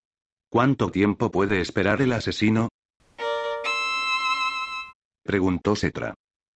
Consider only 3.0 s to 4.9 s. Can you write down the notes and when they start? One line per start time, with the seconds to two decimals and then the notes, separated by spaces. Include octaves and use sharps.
3.19 A#4 D5
3.64 C6 E6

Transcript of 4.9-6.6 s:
preguntó Setra.